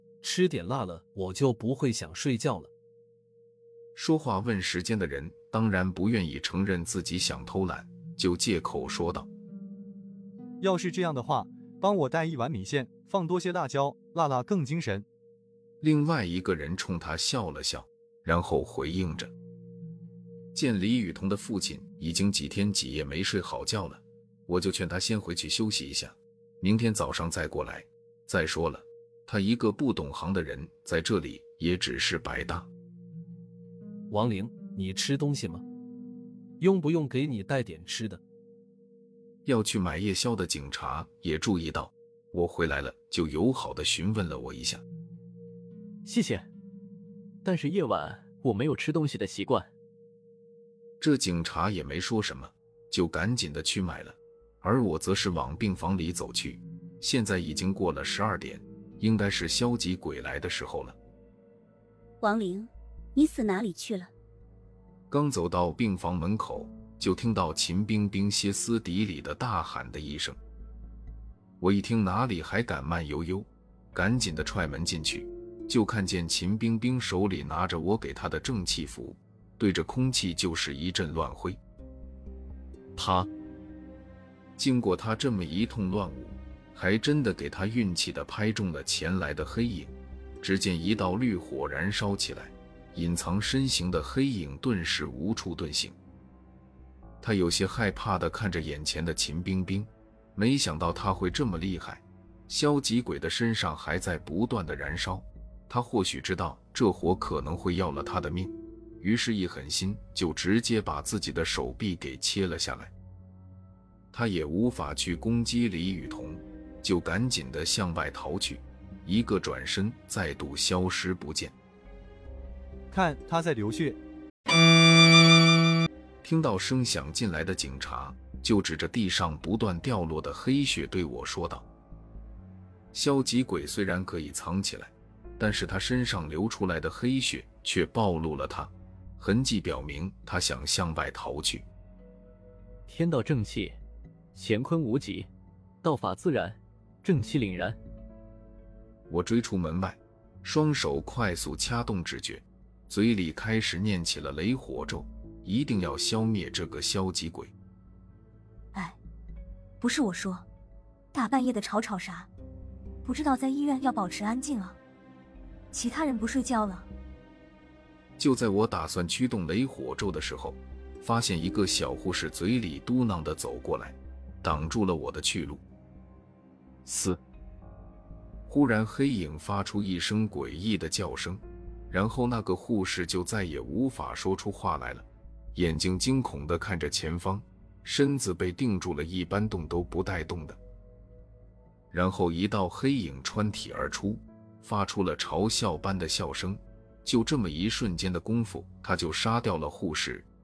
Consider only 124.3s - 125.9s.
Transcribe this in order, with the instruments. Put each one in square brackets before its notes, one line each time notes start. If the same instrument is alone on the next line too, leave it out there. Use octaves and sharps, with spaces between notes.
[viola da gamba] E3 [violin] D6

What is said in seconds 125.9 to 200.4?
听到声响进来的警察就指着地上不断掉落的黑血对我说道：“消极鬼虽然可以藏起来，但是他身上流出来的黑血却暴露了他，痕迹表明他想向外逃去。天道正气，乾坤无极，道法自然，正气凛然。”我追出门外，双手快速掐动指诀，嘴里开始念起了雷火咒，一定要消灭这个消极鬼。哎，不是我说，大半夜的吵吵啥？不知道在医院要保持安静啊？其他人不睡觉了？就在我打算驱动雷火咒的时候，发现一个小护士嘴里嘟囔的走过来，挡住了我的去路。嘶。忽然，黑影发出一声诡异的叫声，然后那个护士就再也无法说出话来了，眼睛惊恐地看着前方，身子被定住了，一般动都不带动的。然后一道黑影穿体而出，发出了嘲笑般的笑声。就这么一瞬间的功夫，他就杀掉了护士。